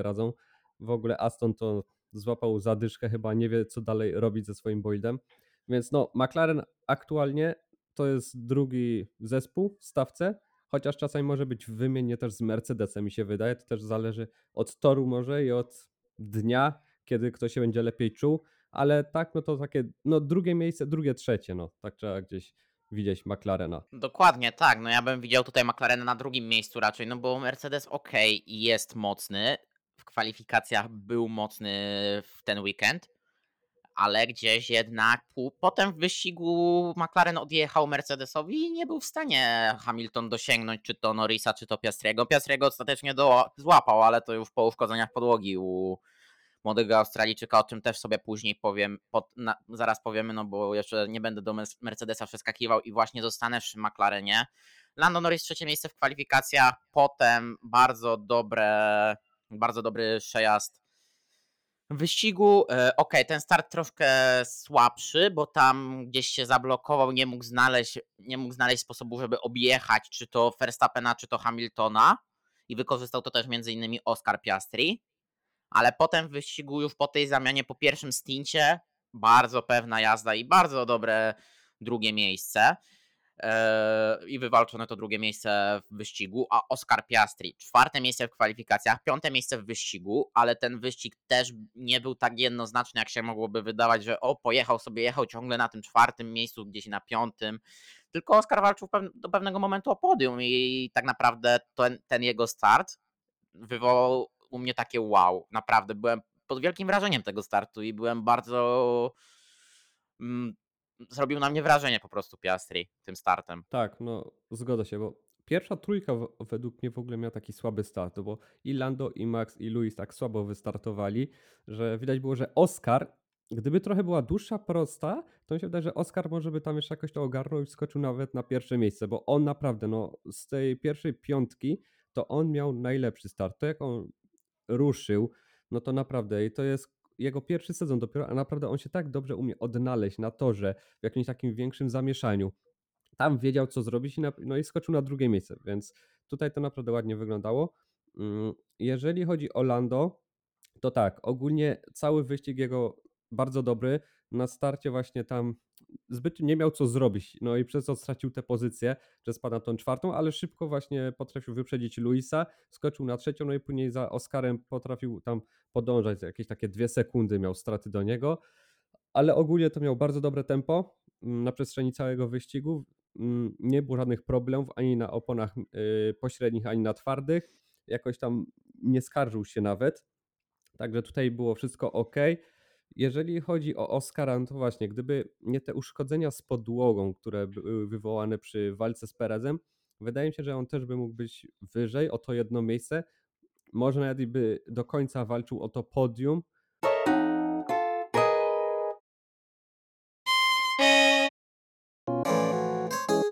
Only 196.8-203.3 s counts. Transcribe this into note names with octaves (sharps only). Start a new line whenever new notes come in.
A4 A#4 C#5 D#5 E5
F2 D#4 F#5
F4 A4
G#4 A#4 B4 C#5 D#5 G#5
C6
C#4 D#5
B2 C#4 F4
A2 E3 F3 C#4 D5
F#4
C5 C#5
E3 G#3 C#4 G#4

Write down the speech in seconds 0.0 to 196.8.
radzą. W ogóle Aston to złapał zadyszkę, chyba nie wie co dalej robić ze swoim Boydem, więc no McLaren aktualnie to jest drugi zespół w stawce, chociaż czasami może być wymiennie też z Mercedesem mi się wydaje, to też zależy od toru może i od dnia, kiedy ktoś się będzie lepiej czuł, ale tak, no to takie, no drugie miejsce, drugie, trzecie, no tak trzeba gdzieś widzieć McLarena. Dokładnie, tak, no ja bym widział tutaj McLarena na drugim miejscu raczej, no bo Mercedes ok, jest mocny, w kwalifikacjach był mocny w ten weekend, ale gdzieś jednak potem w wyścigu McLaren odjechał Mercedesowi i nie był w stanie Hamilton dosięgnąć czy to Norrisa, czy to Piastriego. Piastriego ostatecznie do, złapał, ale to już po uszkodzeniach podłogi u młodego Australijczyka, o czym też sobie później powiem, pod, na, zaraz powiemy, no bo jeszcze nie będę do Mercedesa przeskakiwał i właśnie zostanę w McLarenie. Lando Norris trzecie miejsce w kwalifikacjach, potem bardzo dobre, bardzo dobry przejazd wyścigu. E, ok, ten start troszkę słabszy, bo tam gdzieś się zablokował, nie mógł znaleźć, nie mógł znaleźć sposobu, żeby objechać czy to Verstappena, czy to Hamiltona i wykorzystał to też między innymi Oscar Piastri ale potem w wyścigu już po tej zamianie, po pierwszym stincie, bardzo pewna jazda i bardzo dobre drugie miejsce. e, i wywalczone to drugie miejsce w wyścigu, a Oscar Piastri czwarte miejsce w kwalifikacjach, piąte miejsce w wyścigu, ale ten wyścig też nie był tak jednoznaczny, jak się mogłoby wydawać, że o, pojechał sobie, jechał ciągle na tym czwartym miejscu, gdzieś na piątym, tylko Oscar walczył do pewnego momentu o podium i tak naprawdę ten, ten jego start wywołał u mnie takie wow, naprawdę byłem pod wielkim wrażeniem tego startu i byłem bardzo mm, zrobił na mnie wrażenie po prostu Piastri tym startem. Tak, no zgodzę się, bo pierwsza trójka w, według mnie w ogóle miała taki słaby start, bo i Lando, i Max, i Luis tak słabo wystartowali, że widać było, że Oscar, gdyby trochę była dłuższa, prosta, to mi się wydaje, że Oscar może by tam jeszcze jakoś to ogarnął i wskoczył nawet na pierwsze miejsce, bo on naprawdę, no z tej pierwszej piątki, to on miał najlepszy start. To jak on ruszył, no to naprawdę, i to jest jego pierwszy sezon dopiero, a naprawdę on się tak dobrze umie odnaleźć na torze w jakimś takim większym zamieszaniu. Tam wiedział, co zrobić, i na, no i skoczył na drugie miejsce, więc tutaj to naprawdę ładnie wyglądało. Mm, jeżeli chodzi o Lando, to tak, ogólnie cały wyścig jego bardzo dobry. Na starcie właśnie tam zbyt nie miał co zrobić, no i przez to stracił tę pozycję, że spadł na tą czwartą, ale szybko właśnie potrafił wyprzedzić Luisa, skoczył na trzecią, no i później za Oskarem potrafił tam podążać, jakieś takie dwie sekundy miał straty do niego, ale ogólnie to miał bardzo dobre tempo mm, na przestrzeni całego wyścigu, mm, nie było żadnych problemów ani na oponach y, pośrednich, ani na twardych, jakoś tam nie skarżył się nawet, także tutaj było wszystko ok. Jeżeli chodzi o Oscara, no to właśnie, gdyby nie te uszkodzenia z podłogą, które były wywołane przy walce z Perezem, wydaje mi się, że on też by mógł być wyżej o to jedno miejsce. Może nawet by do końca walczył o to podium,